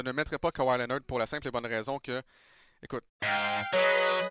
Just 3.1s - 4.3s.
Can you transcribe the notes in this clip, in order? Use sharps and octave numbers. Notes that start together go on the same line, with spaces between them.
G#2 F5 G5
F#3 G#4 B4 C#5 D#5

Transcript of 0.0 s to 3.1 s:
ne mettrais pas Kawhi Leonard pour la simple et bonne raison que, écoute,